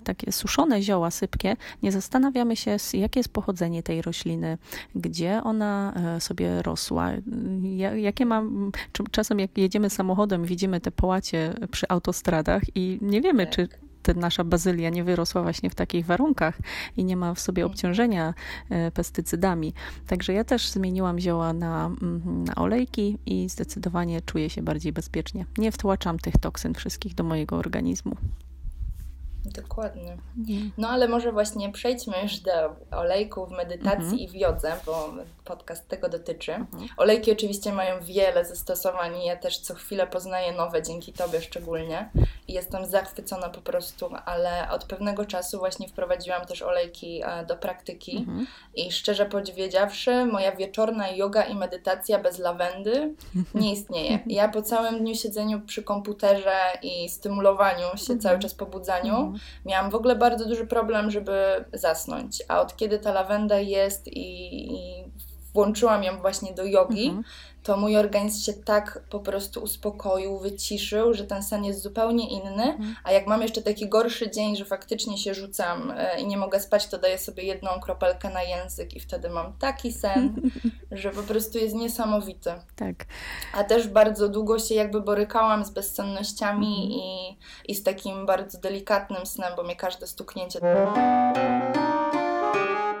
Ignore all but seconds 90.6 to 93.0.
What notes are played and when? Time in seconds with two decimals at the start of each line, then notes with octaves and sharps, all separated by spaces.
90.62 F3
90.73 G3
90.84 G#3
90.95 B3 D4
91.34 B2 C4
91.46 B3
91.59 C4
91.74 D4 D#4
92.13 D4 F4
92.42 G#4
92.53 G#3 G4
92.68 G4
92.73 G#4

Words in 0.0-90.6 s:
takie suszone zioła sypkie, nie zastanawiamy się, jakie jest pochodzenie tej rośliny, gdzie ona e, sobie rosła, jakie ma, czasem jak jedziemy samochodem, widzimy te połacie przy autostradach i nie wiemy, tak. czy nasza bazylia nie wyrosła właśnie w takich warunkach i nie ma w sobie obciążenia e, pestycydami. Także ja też zmieniłam zioła na, mm, na olejki i zdecydowanie czuję się bardziej bezpiecznie. Nie wtłaczam tych toksyn wszystkich do mojego organizmu. Dokładnie. No ale może właśnie przejdźmy już do olejków, medytacji mhm. i w jodze, bo podcast tego dotyczy. Mhm. Olejki oczywiście mają wiele zastosowań i ja też co chwilę poznaję nowe, dzięki Tobie szczególnie. I jestem zachwycona po prostu, ale od pewnego czasu właśnie wprowadziłam też olejki e, do praktyki mhm. i szczerze powiedziawszy, moja wieczorna yoga i medytacja bez lawendy nie istnieje. Ja po całym dniu siedzeniu przy komputerze i stymulowaniu się, cały czas pobudzaniu, miałam w ogóle bardzo duży problem, żeby zasnąć. A od kiedy ta lawenda jest i, i włączyłam ją właśnie do jogi, mhm to mój organizm się tak po prostu uspokoił, wyciszył, że ten sen jest zupełnie inny. Mhm. A jak mam jeszcze taki gorszy dzień, że faktycznie się rzucam e, i nie mogę spać, to daję sobie jedną kropelkę na język i wtedy mam taki sen, że po prostu jest niesamowity. Tak. A też bardzo długo się jakby borykałam z bezsennościami mhm. i, i z takim bardzo delikatnym snem, bo mnie każde stuknięcie